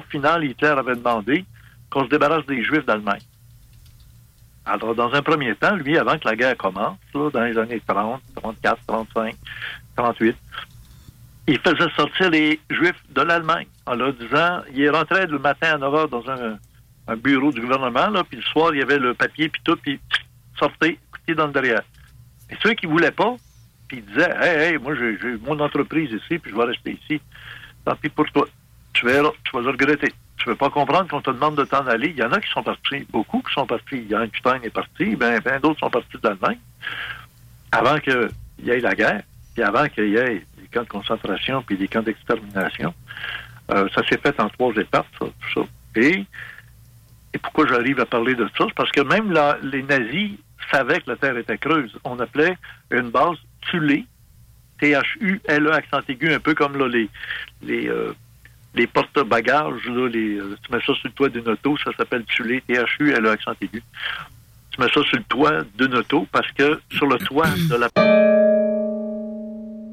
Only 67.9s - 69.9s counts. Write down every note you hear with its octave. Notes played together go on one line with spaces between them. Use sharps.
A3 G#4 D5 D#5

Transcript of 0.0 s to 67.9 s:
finale, Hitler avait demandé qu'on se débarrasse des Juifs d'Allemagne. Alors, dans un premier temps, lui, avant que la guerre commence, là, dans les années 30, 34, 35, 38, il faisait sortir les Juifs de l'Allemagne en leur disant, il rentrait le matin à 9 h dans un, bureau du gouvernement, là, puis le soir, il y avait le papier, puis tout, puis sortez, écoutez dans le derrière. Et ceux qui voulaient pas, puis ils disaient, hey, hey, moi, j'ai mon entreprise ici, puis je vais rester ici. Tant pis pour toi. Tu tu vas le regretter. Tu veux pas comprendre qu'on te demande de t'en aller. Il y en a qui sont partis, beaucoup qui sont partis. Einstein est parti, ben, ben d'autres sont partis d'Allemagne avant qu'il y ait la guerre, puis avant qu'il y ait des camps de concentration puis des camps d'extermination. Euh, ça s'est fait en trois étapes, ça, tout ça. Et, pourquoi j'arrive à parler de ça? C'est parce que même les nazis savaient que la Terre était creuse. On appelait une base Thulé, T-H-U-L-E, accent aigu, un peu comme là, les, les, euh, les porte-bagages, là, les, euh, tu mets ça sur le toit d'une auto, ça s'appelle Thulé, T-H-U-L-E, accent aigu. Tu mets ça sur le toit d'une auto parce que sur le toit de la